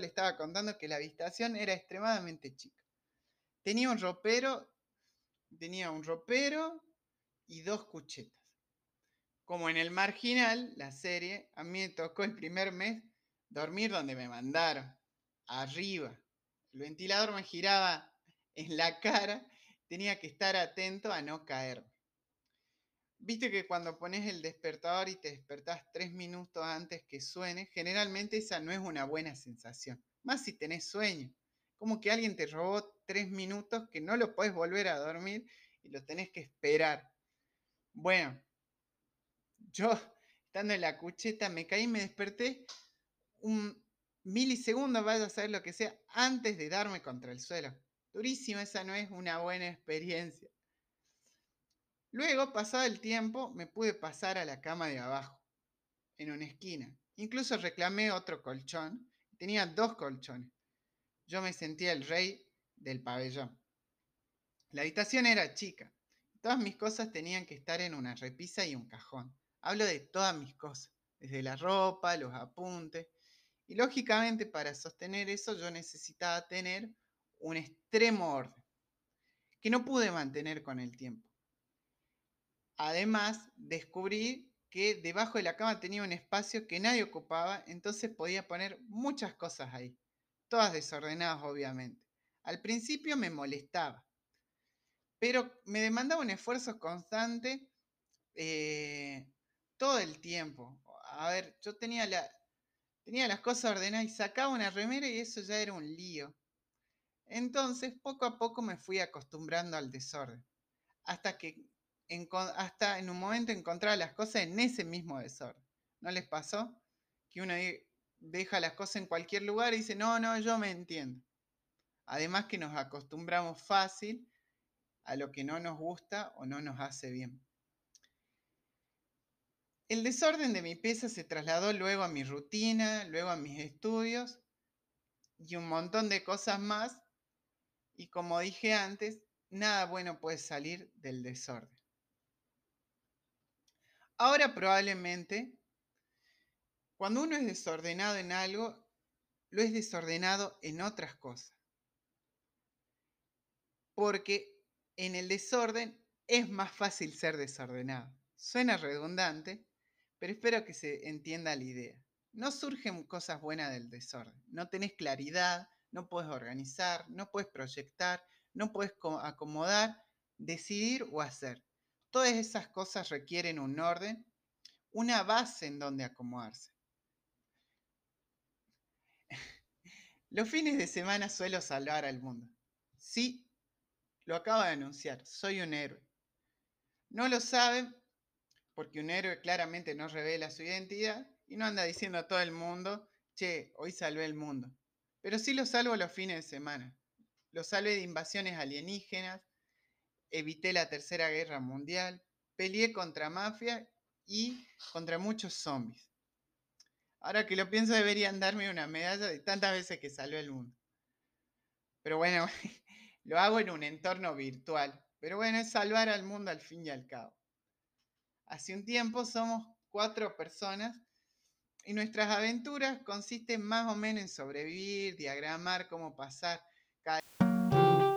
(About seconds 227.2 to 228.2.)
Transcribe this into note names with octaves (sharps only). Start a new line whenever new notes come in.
F#3 A#3
C#3 E3 F3 G4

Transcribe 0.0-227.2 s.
le estaba contando que la habitación era extremadamente chica. Tenía un ropero, tenía un ropero, y dos cuchetas. Como en el marginal, la serie, a mí me tocó el primer mes dormir donde me mandaron, arriba. El ventilador me giraba en la cara, tenía que estar atento a no caer. Viste que cuando pones el despertador y te despertás tres minutos antes que suene, generalmente esa no es una buena sensación. Más si tenés sueño. Como que alguien te robó tres minutos que no lo puedes volver a dormir y lo tenés que esperar. Bueno, yo estando en la cucheta me caí, me desperté un milisegundo, vaya a saber lo que sea, antes de darme contra el suelo. Durísimo, esa no es una buena experiencia. Luego, pasado el tiempo, me pude pasar a la cama de abajo, en una esquina. Incluso reclamé otro colchón. Tenía dos colchones. Yo me sentía el rey del pabellón. La habitación era chica. Todas mis cosas tenían que estar en una repisa y un cajón. Hablo de todas mis cosas, desde la ropa, los apuntes. Y lógicamente para sostener eso yo necesitaba tener un extremo orden, que no pude mantener con el tiempo. Además, descubrí que debajo de la cama tenía un espacio que nadie ocupaba, entonces podía poner muchas cosas ahí, todas desordenadas obviamente. Al principio me molestaba, pero me demandaba un esfuerzo constante eh, todo el tiempo. A ver, yo tenía, la, tenía las cosas ordenadas y sacaba una remera y eso ya era un lío. Entonces, poco a poco me fui acostumbrando al desorden, hasta que en, hasta en un momento encontraba las cosas en ese mismo desorden. ¿No les pasó? Que uno deja las cosas en cualquier lugar y dice, no, no, yo me entiendo. Además que nos acostumbramos fácil a lo que no nos gusta o no nos hace bien. El desorden de mi pieza se trasladó luego a mi rutina, luego a mis estudios y un montón de cosas más. Y como dije antes, nada bueno puede salir del desorden. Ahora probablemente, cuando uno es desordenado en algo, lo es desordenado en otras cosas. Porque en el desorden es más fácil ser desordenado. Suena redundante, pero espero que se entienda la idea. No surgen cosas buenas del desorden. No tenés claridad, no puedes organizar, no puedes proyectar, no puedes acomodar, decidir o hacer. Todas esas cosas requieren un orden, una base en donde acomodarse. Los fines de semana suelo salvar al mundo. Sí, lo acabo de anunciar, soy un héroe. No lo saben porque un héroe claramente no revela su identidad y no anda diciendo a todo el mundo, che, hoy salvé el mundo. Pero sí lo salvo los fines de semana. Lo salvé de invasiones alienígenas, evité la Tercera Guerra Mundial, peleé contra mafia y contra muchos zombies. Ahora que lo pienso, deberían darme una medalla de tantas veces que salvé el mundo. Pero bueno, lo hago en un entorno virtual. Pero bueno, es salvar al mundo al fin y al cabo. Hace un tiempo somos cuatro personas y nuestras aventuras consisten más o menos en sobrevivir, diagramar cómo pasar cada